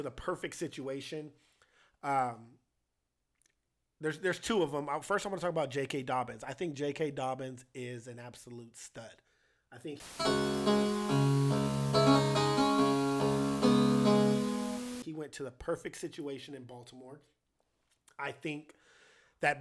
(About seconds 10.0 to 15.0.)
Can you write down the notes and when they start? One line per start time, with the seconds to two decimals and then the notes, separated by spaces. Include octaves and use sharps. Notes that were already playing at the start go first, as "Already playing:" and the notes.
10.20 E4
10.25 C#2 F#4
10.66 G#3
11.09 C#3
11.51 C#2
11.94 C#2 E4
12.07 C#4
12.14 D#4
12.35 G#3 D#4
12.57 C#4
12.78 C#3
13.20 C#2
13.62 C#2 B3
14.05 G#3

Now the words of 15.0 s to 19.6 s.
he went to the perfect situation in Baltimore. I think that